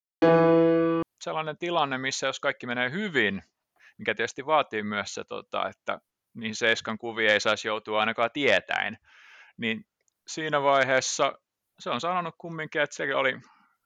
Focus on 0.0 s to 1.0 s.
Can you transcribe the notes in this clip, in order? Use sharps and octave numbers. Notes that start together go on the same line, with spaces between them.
E3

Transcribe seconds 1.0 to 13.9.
sellainen tilanne, missä jos kaikki menee hyvin, mikä tietysti vaatii myös se, tota, että niin seiskan kuvia ei saisi joutua ainakaan tietäen, niin siinä vaiheessa se on sanonut kumminkin, että se oli